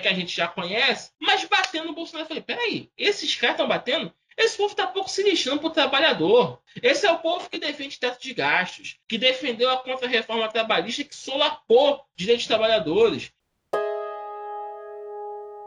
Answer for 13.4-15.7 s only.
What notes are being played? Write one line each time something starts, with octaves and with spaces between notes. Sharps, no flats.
G#4 D#5 E5 G#5